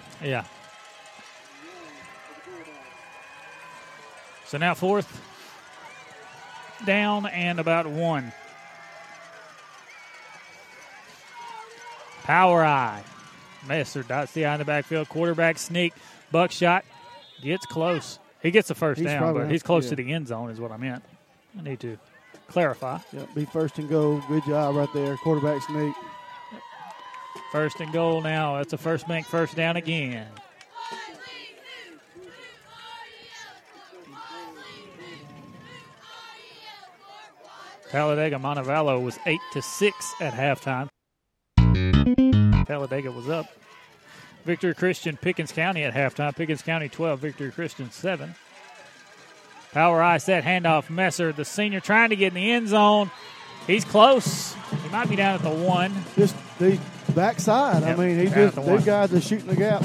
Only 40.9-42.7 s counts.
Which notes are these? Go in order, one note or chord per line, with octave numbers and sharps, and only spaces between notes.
A#1
F#2
C#2
B3
C4
G#2
F#1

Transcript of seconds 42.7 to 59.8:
Talladega was up. Victory Christian Pickens County at halftime. Pickens County 12, Victory Christian 7. Power I set handoff. Messer, the senior, trying to get in the end zone. He's close. He might be down at the one. Just the backside. Yep, I mean, he down just the these guys are shooting the gap.